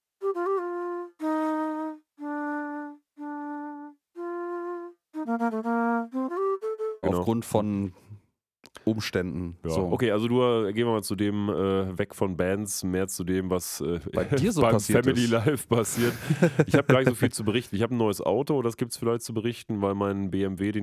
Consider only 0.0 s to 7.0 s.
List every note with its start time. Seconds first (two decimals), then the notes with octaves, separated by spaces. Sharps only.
0.22 G4
0.35 F4
0.46 G4
0.58 F4
1.20 D#4
2.19 D4
3.18 D4
4.16 F4
5.14 D#4
5.26 A#3
5.39 A#3
5.51 A3
5.63 A#3
6.13 C4
6.29 F4
6.37 G4
6.62 A4
6.78 A4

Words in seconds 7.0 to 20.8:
genau. aufgrund von Umständen. Ja, so. Okay, also du äh, gehen wir mal zu dem äh, weg von Bands, mehr zu dem, was äh, Bei dir so beim passiert Family ist. Life passiert. Ich habe gar nicht so viel zu berichten. Ich habe ein neues Auto, das gibt es vielleicht zu berichten, weil mein BMW, den